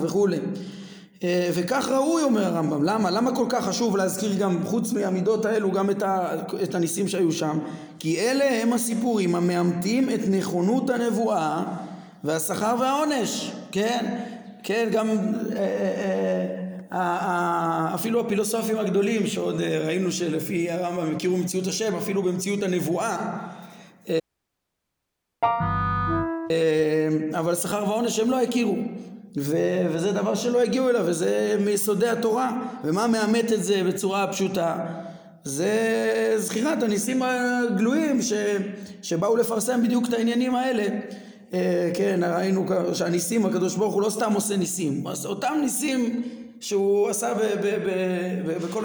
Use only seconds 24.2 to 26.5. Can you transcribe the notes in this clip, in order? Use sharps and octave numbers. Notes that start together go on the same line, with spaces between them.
F5 A#5 D6
G1 G2 E3 B3
E4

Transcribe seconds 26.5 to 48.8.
אבל שכר ועונש הם לא הכירו ו- וזה דבר שלא הגיעו אליו, וזה מיסודי התורה. ומה מאמת את זה בצורה פשוטה? זה זכירת הניסים הגלויים ש- שבאו לפרסם בדיוק את העניינים האלה. אה, כן, ראינו שהניסים, הקדוש ברוך הוא לא סתם עושה ניסים, אותם ניסים שהוא עשה בכל